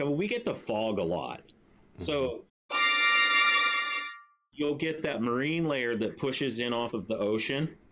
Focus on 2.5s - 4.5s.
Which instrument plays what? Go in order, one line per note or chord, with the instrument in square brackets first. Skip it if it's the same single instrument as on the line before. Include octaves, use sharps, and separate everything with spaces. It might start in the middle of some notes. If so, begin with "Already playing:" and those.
[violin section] D6 F6 A6 A#6 C7 D7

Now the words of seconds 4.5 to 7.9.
you'll get that marine layer that pushes in off of the ocean